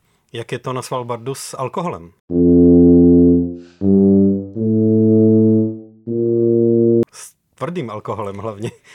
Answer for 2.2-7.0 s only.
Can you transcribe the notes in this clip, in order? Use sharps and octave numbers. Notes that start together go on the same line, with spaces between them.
F2
G2
A2
A#2